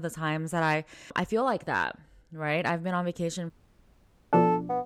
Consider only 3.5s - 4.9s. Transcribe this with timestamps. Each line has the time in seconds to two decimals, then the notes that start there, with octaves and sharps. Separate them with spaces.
4.33 B2 F3 D4 A4
4.69 B3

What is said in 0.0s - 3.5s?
the times that I I feel like that right? I've been on vacation